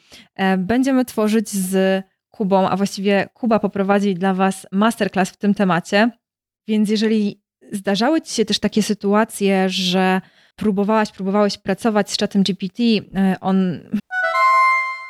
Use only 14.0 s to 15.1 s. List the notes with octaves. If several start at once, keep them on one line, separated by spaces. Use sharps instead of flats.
F#5
E5
C6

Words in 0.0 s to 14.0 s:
e, będziemy tworzyć z Kubą, a właściwie Kuba poprowadzi dla Was masterclass w tym temacie. Więc jeżeli zdarzały Ci się też takie sytuacje, że próbowałaś, próbowałeś pracować z czatem GPT, e, on